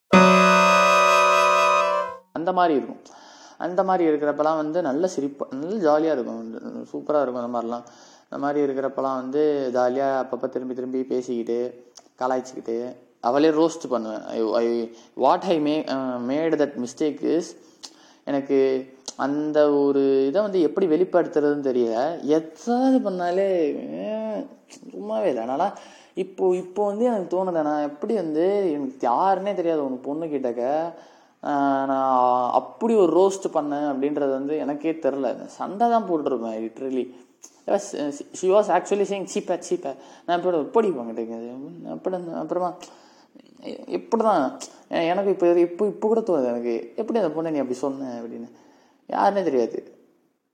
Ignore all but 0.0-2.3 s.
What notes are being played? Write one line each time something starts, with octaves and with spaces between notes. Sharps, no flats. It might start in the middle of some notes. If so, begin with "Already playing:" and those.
F#3 B4 C5 D5 E5 D#6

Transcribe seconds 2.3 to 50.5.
அந்த மாதிரி இருக்கும். அந்த மாதிரி இருக்கிறப்பலாம் வந்து நல்ல சிரிப்பு நல்ல ஜாலியாக இருக்கும். சூப்பராக இருக்கும் அந்த மாதிரிலாம். அந்த மாதிரி இருக்கிறப்பலாம் வந்து ஜாலியாக அப்பப்போ திரும்பி திரும்பி பேசிக்கிட்டு கலாய்ச்சிக்கிட்டு அவளே ரோஸ்ட் பண்ணுவேன். I what I may made that mistake is எனக்கு அந்த ஒரு இதை வந்து எப்படி வெளிப்படுத்துறதுன்னு தெரியல. எதாவது பண்ணாலே சும்மாவே இல்லை. அதனால இப்போ இப்போ வந்து எனக்கு தோணுது நான் எப்படி வந்து எனக்கு யாருன்னே தெரியாது உனக்கு பொண்ணு கிட்டக்க நான் அப்படி ஒரு ரோஸ்ட் பண்ணேன் அப்படின்றது வந்து எனக்கே தெரில. சண்டை தான் போட்டிருப்பேன் லிட்ரலி ஷி வாஸ் ஆக்சுவலி சேங் சீப்பா சீப்பா. நான் இப்போ எப்படி வாங்கிட்டேங்க அப்படி அப்புறமா எப்படி தான் எனக்கு இப்போ இப்போ இப்போ கூட தோணுது எனக்கு. எப்படி அந்த பொண்ணை நீ அப்படி சொன்ன? அப்படின்னு. யாருன்னே தெரியாது.